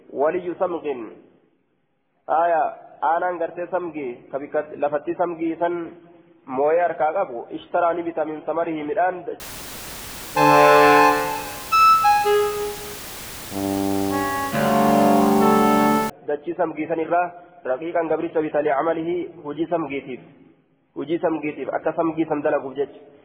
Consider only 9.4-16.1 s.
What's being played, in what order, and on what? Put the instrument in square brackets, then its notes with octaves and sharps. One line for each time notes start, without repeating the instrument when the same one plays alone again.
[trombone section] D3 [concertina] C5 G#5 A5
[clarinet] E6
G#5
G#4
[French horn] G2
[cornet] C#4
[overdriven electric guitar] D2 [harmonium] F#3 D4 C#5 [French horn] G3 [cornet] F4
[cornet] A4